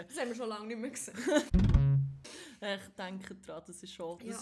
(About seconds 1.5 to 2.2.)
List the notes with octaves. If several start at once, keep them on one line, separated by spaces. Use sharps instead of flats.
F#3
G#2
C#3
E2
C#3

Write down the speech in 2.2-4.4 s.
Ich denke daran, das ist schon das Ja.